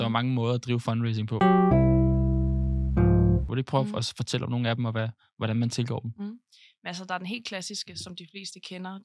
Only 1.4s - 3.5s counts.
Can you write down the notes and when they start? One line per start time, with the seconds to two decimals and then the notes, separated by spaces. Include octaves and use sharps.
1.41 F#3 G4
1.71 C2 E4
2.97 G#2 F3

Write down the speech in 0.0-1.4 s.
der var Mm. mange måder at drive fundraising på.